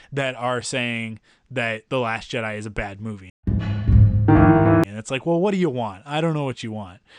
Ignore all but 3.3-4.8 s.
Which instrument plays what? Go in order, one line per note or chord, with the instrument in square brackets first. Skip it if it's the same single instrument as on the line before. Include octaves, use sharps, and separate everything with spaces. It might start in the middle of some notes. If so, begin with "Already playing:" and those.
[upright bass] G#2
G2
G#2
[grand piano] D#3
[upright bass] G#2 [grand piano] E3
[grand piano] E3